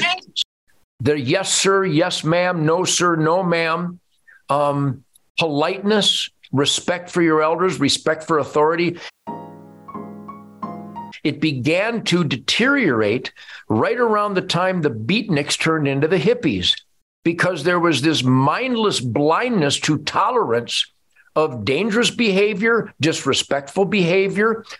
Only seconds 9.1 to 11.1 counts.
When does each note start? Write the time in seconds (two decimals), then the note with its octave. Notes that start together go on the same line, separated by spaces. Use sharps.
9.27 G#2 E3 G#3 C#4 F4 A#5
9.88 C#6
9.94 G#2 E3 G#3 C#4 F4 C6
10.28 C#6
10.62 G#2 E3 G#3 C#4 F4 C6
10.96 A#5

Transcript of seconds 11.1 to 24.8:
It began to deteriorate right around the time the beatniks turned into the hippies because there was this mindless blindness to tolerance of dangerous behavior, disrespectful behavior,